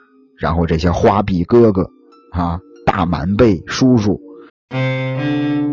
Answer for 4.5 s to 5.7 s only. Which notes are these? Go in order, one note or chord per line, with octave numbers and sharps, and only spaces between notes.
C3
D3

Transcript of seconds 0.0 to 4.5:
然后这些花臂哥哥啊，大满背叔叔